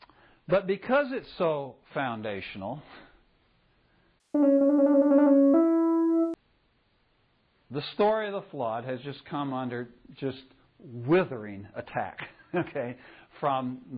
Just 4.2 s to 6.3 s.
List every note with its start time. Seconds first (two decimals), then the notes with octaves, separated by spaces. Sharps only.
4.34 D4
4.42 C#4
4.61 C#4
4.69 D4
4.78 C#4
4.86 D4
4.93 C#4
5.02 D4
5.10 C#4
5.18 D4
5.26 C#4
5.54 E4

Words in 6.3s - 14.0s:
the story of the flood has just come under just withering attack, okay, from